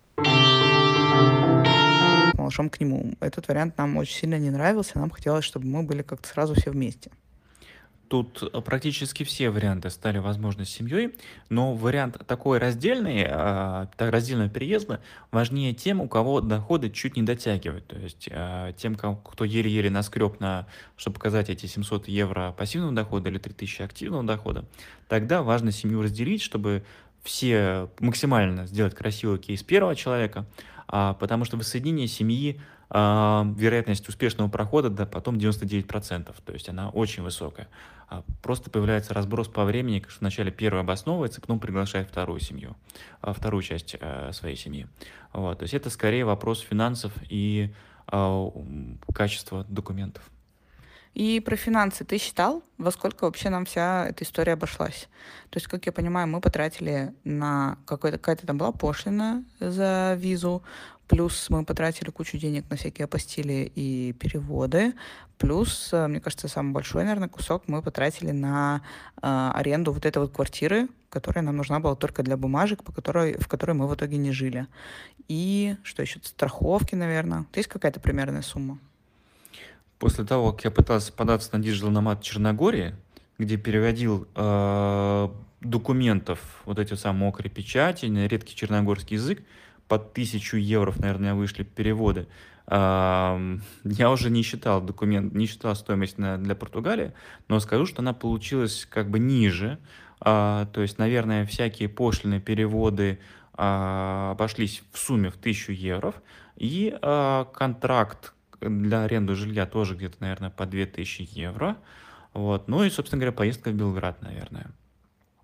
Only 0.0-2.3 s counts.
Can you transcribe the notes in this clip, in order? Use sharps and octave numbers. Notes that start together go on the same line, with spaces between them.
D3
C3 G4
D3
D3
C3
D3
C3 E3
D3 F3 A#4
F3
E3